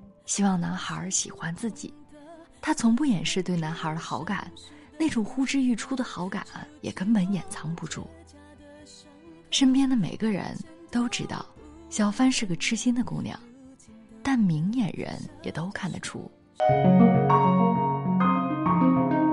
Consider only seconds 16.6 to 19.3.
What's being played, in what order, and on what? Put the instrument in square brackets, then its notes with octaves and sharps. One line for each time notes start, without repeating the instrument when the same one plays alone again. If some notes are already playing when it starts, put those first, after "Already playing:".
Already playing: [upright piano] D#5 F#5
[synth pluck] C#3
F#3
A#3
C#3
[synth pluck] C#3 [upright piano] A#5 C#6
[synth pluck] F#3
A#3
C#3
C#3
F#3
[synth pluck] C4 [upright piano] C6 D#6
[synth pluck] C#3
D#4
[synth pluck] F3 [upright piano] A#5 C#6
[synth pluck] C4
C#3
D#4